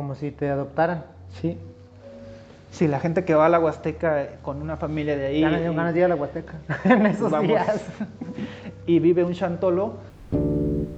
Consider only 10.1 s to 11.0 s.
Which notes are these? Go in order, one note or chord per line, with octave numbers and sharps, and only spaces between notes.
A1 D2 D4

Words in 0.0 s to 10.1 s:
Como si te adoptaran. Sí. Sí, la gente que va a la Huasteca con una familia de ahí. Ganas, y- ganas de ir a la Huasteca en esos Vamos. días. y vive un chantolo,